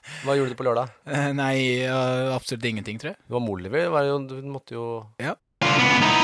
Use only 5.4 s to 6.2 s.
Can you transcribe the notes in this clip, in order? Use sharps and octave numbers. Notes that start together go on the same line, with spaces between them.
D3 F4
C#2 B3
D#4 E4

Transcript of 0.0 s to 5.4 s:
Hva gjorde du på lørdag? Eh, nei, eh, absolutt ingenting, tror jeg. Det var Molliver. Var jo, du måtte jo Ja.